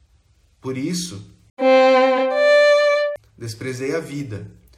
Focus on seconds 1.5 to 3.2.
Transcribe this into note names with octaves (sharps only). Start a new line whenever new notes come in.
C4
D5